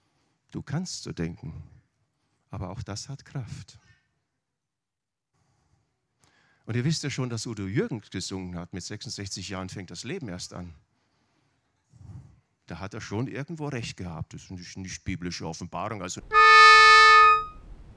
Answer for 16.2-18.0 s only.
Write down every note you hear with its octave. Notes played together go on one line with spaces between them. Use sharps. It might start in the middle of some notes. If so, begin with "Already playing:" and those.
A4 D#6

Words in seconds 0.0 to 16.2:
Du kannst so denken, aber auch das hat Kraft. Und ihr wisst ja schon, dass Udo Jürgens gesungen hat. Mit 66 Jahren fängt das Leben erst an. Da hat er schon irgendwo recht gehabt. Das ist nicht, nicht biblische Offenbarung, also